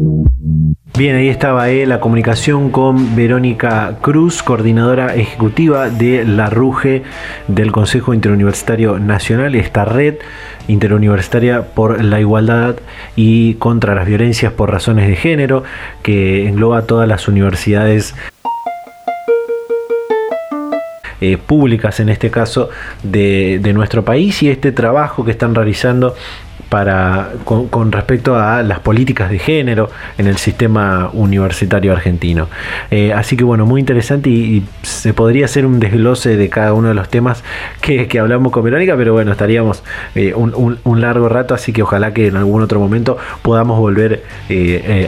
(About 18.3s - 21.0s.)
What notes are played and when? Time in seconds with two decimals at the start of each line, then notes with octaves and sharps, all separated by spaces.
18.45 A#5
18.66 F5
18.87 F5
19.07 F5
19.28 A#4
19.48 A#4
19.69 A#4
19.90 A#4
20.10 A4
20.31 E5
20.51 D4
20.72 E5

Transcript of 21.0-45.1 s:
eh, públicas, en este caso, de, de nuestro país y este trabajo que están realizando con, respecto a las políticas de género en el sistema universitario argentino. Eh, así que bueno, muy interesante y, se podría hacer un desglose de cada uno de los temas que, hablamos con Verónica, pero bueno, estaríamos eh, un, largo rato, así que ojalá que en algún otro momento podamos volver eh,